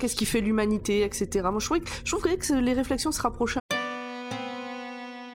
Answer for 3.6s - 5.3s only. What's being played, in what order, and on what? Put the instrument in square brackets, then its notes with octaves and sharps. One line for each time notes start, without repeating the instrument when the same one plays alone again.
[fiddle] B3 [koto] D5
[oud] C4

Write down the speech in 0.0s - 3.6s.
qu'est-ce qui fait l'humanité etc moi je trouvais je trouverais que les réflexions se rapprochaient